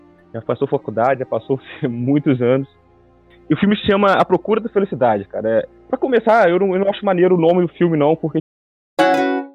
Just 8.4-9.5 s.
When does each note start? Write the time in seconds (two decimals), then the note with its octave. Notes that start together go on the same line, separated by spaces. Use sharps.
8.99 F#3 C#4 E4 F#5
9.14 F#4 B4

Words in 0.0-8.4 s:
já passou faculdade, já passou muitos anos. E o filme se chama A Procura da Felicidade, cara. É, pra começar, eu não, eu não acho maneiro o nome do filme, não, porque,